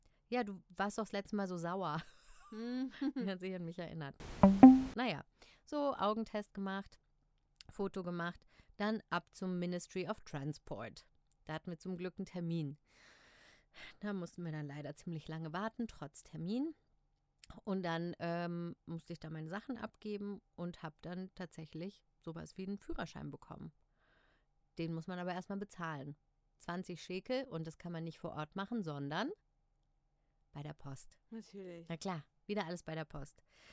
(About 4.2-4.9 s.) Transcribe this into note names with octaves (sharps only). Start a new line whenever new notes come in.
G3
C4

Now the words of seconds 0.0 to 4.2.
Ja, du warst doch das letzte Mal so sauer. Hm. Die hat sich an mich erinnert.